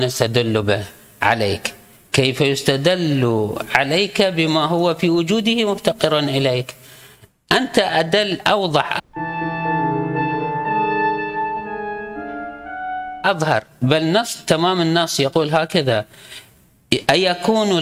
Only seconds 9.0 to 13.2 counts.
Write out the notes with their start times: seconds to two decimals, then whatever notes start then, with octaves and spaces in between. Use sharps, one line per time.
9.15 E3 A5
9.41 E3
9.65 D#3
9.78 C#3
9.91 C#3
10.02 C#3
10.15 D#3 A5
10.31 D3
10.41 D#3
10.65 G#3 A5
11.57 G#3
11.65 A3 G#5
12.16 D4 F5
12.65 F#5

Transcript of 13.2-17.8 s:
أظهر بل نص تمام النص يقول هكذا. أيكون